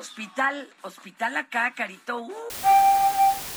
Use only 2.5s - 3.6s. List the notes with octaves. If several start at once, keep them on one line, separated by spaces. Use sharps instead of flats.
G5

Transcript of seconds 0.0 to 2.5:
hospital, hospital acá, Carito. Uh,